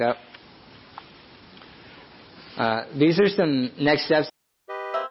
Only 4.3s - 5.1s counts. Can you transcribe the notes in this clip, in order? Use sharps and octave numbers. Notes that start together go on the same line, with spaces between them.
G4 B4 D#5
A#3 C4 E5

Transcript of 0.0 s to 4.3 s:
up. Uh, these are some next steps